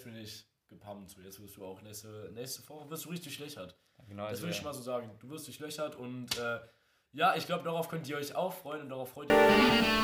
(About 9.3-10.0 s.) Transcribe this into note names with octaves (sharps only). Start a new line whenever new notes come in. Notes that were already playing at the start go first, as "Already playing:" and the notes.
Already playing: A3 D4 G4 A#4
G#3
B3
A#3
A3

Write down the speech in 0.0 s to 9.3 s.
bin ich gepumpt. So, jetzt wirst du auch nächste, nächste Woche wirst du richtig löchert. Ja, genau, das also will ich mal so sagen. Du wirst dich löchert und äh, ja, ich glaube, darauf könnt ihr euch auch freuen und darauf freut